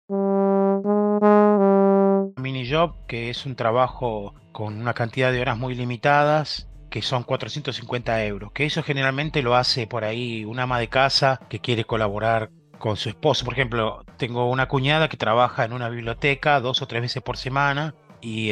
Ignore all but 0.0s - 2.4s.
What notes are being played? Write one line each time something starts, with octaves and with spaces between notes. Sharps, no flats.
G3
G#3
G#3
G3